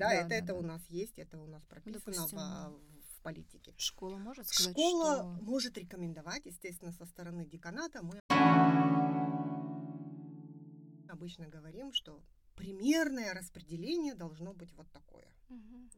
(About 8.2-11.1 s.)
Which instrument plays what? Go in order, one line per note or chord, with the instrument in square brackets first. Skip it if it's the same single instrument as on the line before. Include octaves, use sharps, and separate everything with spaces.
[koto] D3 E3 A3 C#4 E4 F#4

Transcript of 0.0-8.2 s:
да, да, это, да, это да. у нас есть, это у нас прописано Допустим, в, политики. Школа может сказать, Школа что... может рекомендовать, естественно, со стороны деканата мы